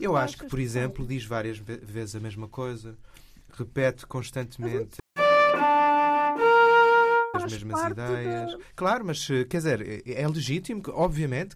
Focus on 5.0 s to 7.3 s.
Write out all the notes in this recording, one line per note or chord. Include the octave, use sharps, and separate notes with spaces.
D5
D4
A#4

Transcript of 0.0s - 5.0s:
Eu acho que, por exemplo, diz várias vezes a mesma coisa repete constantemente